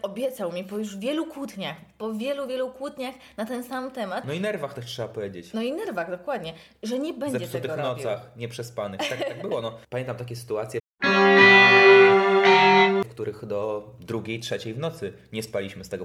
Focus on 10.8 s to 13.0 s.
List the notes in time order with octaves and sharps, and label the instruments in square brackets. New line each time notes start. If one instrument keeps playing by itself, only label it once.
[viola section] G3 F5 [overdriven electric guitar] C#4
[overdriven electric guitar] F#4 B4
F#5 A#5